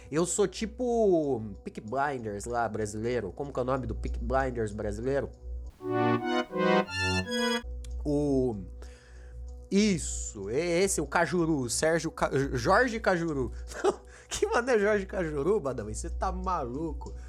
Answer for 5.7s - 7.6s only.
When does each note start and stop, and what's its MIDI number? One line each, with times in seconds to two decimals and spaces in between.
5.82 6.15 46
5.82 6.15 62
5.82 6.15 66
6.20 6.40 59
6.20 6.40 63
6.20 6.40 65
6.20 6.40 78
6.52 6.80 53
6.52 6.80 55
6.52 6.80 63
6.52 6.80 66
6.52 6.80 71
6.52 6.80 72
6.87 7.19 42
6.87 7.19 81
6.87 7.19 89
7.26 7.57 58
7.26 7.57 71
7.26 7.57 92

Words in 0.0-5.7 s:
Eu sou tipo Pick Blinders lá brasileiro. Como que é o nome do Pick Blinders brasileiro?